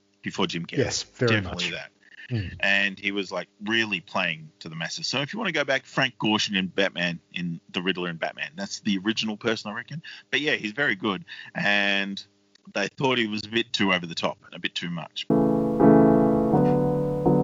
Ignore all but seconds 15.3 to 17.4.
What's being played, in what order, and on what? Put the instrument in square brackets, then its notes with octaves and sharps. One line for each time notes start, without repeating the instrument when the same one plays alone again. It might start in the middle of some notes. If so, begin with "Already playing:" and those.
Already playing: [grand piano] C#3 E3 A3
C#3 E3 A3
D3 F#3 B3
D3 F#3 B3